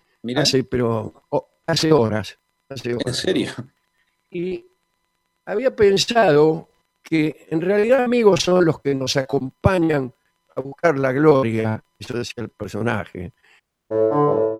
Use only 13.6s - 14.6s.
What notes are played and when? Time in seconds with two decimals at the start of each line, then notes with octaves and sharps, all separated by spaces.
13.91 A2
14.11 D3
14.27 G2
14.30 A2